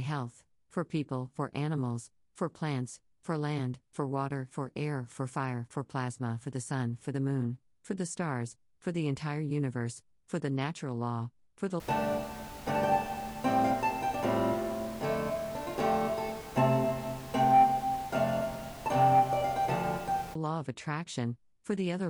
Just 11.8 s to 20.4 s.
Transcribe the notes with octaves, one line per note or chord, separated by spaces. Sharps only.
G2 D3 A3 D4 A5
G2 D3 A3 D4
A5
G5
A5
A2 G3 C4 G5
F5
A5
G5
D4
A2 G3 C4 F4
F2 D3 A3
D4
F4
F2 D3 A3 G4
A4
C3 A3 C4 A5
C3 A3 C4 G5
F2 C3 A3 D4 F5
A5
F2 C3 A3 D4 G5
D5
F5
G5
D2 D3 F3 A5
G5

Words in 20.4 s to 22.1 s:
law of attraction, for the other